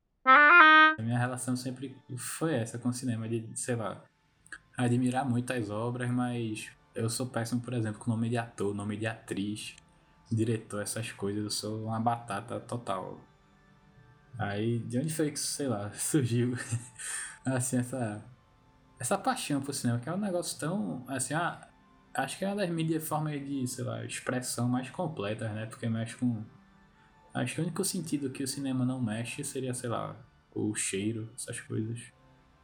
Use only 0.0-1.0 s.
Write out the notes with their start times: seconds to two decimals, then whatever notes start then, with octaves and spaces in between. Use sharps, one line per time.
0.27 C4
0.36 D4
0.50 F4
0.61 D#4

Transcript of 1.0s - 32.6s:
A minha relação sempre foi essa com o cinema, de, sei lá, admirar muito as obras, mas eu sou péssimo, por exemplo, com nome de ator, nome de atriz, diretor, essas coisas. Eu sou uma batata total. Aí, de onde foi que, sei lá, surgiu, assim, essa essa paixão por cinema, que é um negócio tão, assim, ah, acho que é uma das mídias formas de, sei lá, expressão mais completas, né? Porque mexe com. Acho que o único sentido que o cinema não mexe seria, sei lá, o cheiro, essas coisas.